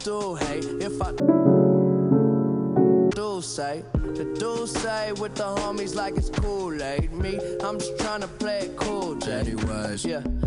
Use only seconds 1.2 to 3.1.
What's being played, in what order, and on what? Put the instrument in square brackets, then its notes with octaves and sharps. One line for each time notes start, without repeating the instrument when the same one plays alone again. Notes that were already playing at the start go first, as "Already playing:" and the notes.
Already playing: [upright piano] C#3 F#3 A3 C#4 D4
E4
C#3 F#3 A3
C#3 F#3 A3
C#3 F#3 A3 F#4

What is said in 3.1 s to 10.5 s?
do say, the do say with the homies like it's Kool-Aid. Me, I'm just trying to play it cool, J. Anyways. Yeah,